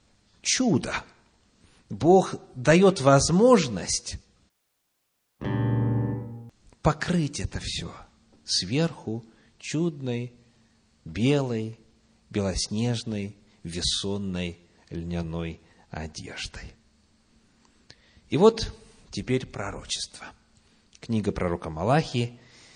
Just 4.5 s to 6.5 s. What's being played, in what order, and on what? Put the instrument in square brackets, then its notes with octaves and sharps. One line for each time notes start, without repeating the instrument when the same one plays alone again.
[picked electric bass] C#2 G2 [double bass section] A#2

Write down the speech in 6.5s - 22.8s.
покрыть это все сверху чудной, белой, белоснежной, весонной льняной одеждой. И вот теперь пророчество. Книга пророка Малахии,